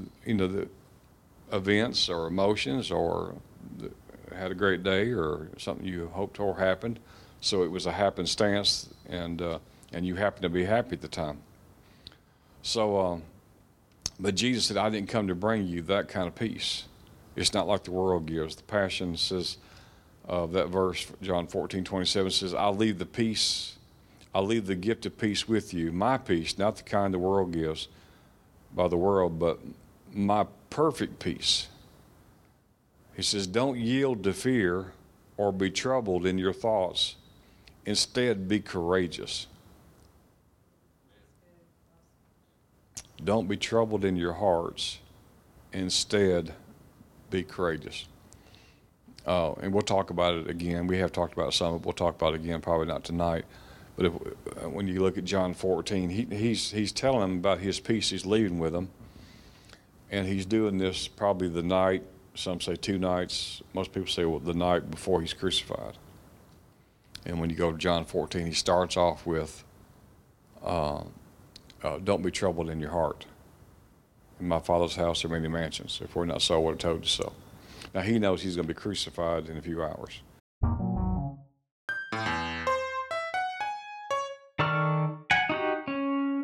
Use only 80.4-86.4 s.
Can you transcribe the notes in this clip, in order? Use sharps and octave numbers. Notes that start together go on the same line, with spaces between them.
E2 G#2 C3 A#3
A#2 F#3
G#1 E2 F#3
C#3
G6
A2
E2
C5
E5
F#5
G#5
C#5
D#3 A4 D5 C#6 F6
F#5 G#5
D#4 F#4 G4
C#4